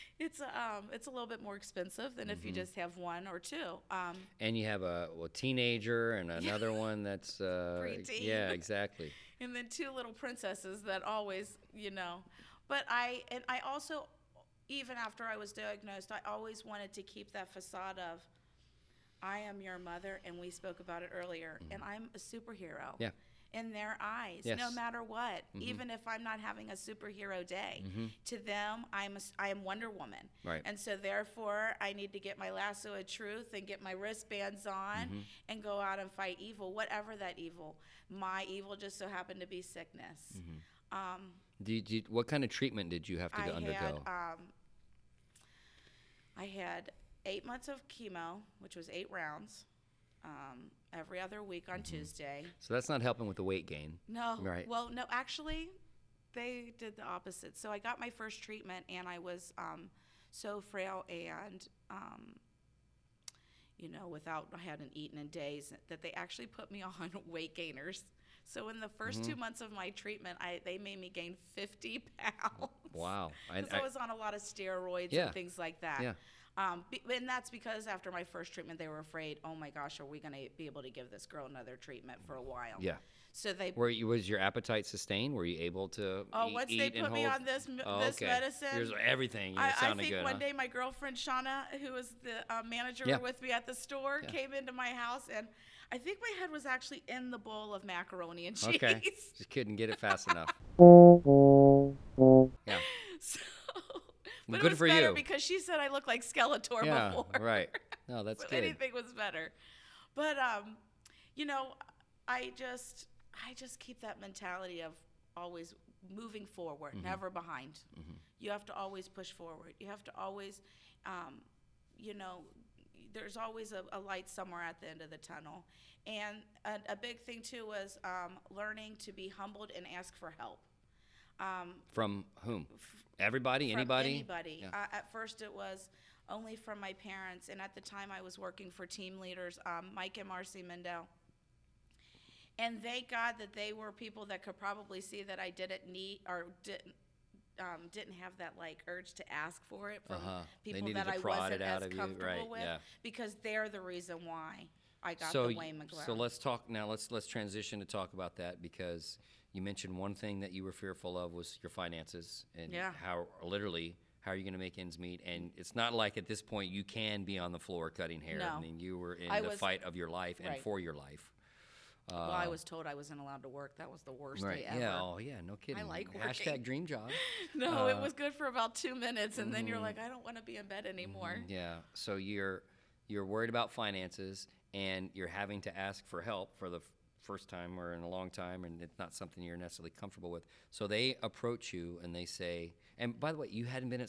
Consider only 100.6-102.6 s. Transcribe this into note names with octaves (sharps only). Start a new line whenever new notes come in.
F3
C#3
C3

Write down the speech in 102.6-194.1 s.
Yeah. so, but good it was for better you. because she said I looked like Skeletor Yeah. before. Right. No, that's good. anything was better. But um, you know, I just I just keep that mentality of always moving forward, Mm-hmm. never behind. You have to always push forward. You have to always, um, you know, there's always a, a light somewhere at the end of the tunnel. And a, a big thing too was um, learning to be humbled and ask for help. Um, From whom? Everybody? from Anybody? Anybody. Yeah. Uh, at first, it was only from my parents, and at the time, I was working for team leaders, um, Mike and Marcy Mendel. And thank God that they were people that could probably see that I didn't need or didn't. Um, didn't have that like urge to ask for it from Uh-huh. People that I wasn't out as of you, comfortable right, with yeah. because they're the reason why I got so, the Wayne McGlone. so let's talk now. Let's let's transition to talk about that because you mentioned one thing that you were fearful of was your finances and Yeah. how literally how are you going to make ends meet? And it's not like at this point you can be on the floor cutting hair. No. I mean, you were in I the was- fight of your life and Right. for your life. well, I was told I wasn't allowed to work. That was the worst Right? day ever. Yeah. Oh, yeah. No kidding. I like working. Hashtag dream job. No, it Uh, was good for about two minutes, and then mm-hmm. you're like, I don't want to be in bed anymore. Yeah. So you're you're worried about finances and you're having to ask for help for the first time or in a long time and it's not something you're necessarily comfortable with. So they approach you and they say and by the way, you hadn't been at